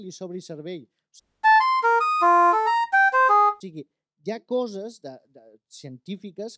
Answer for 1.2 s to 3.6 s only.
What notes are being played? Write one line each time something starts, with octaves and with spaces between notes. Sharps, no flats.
A5
C6
A#4
D#6
F4
A4
A#5
G5
C5
G#4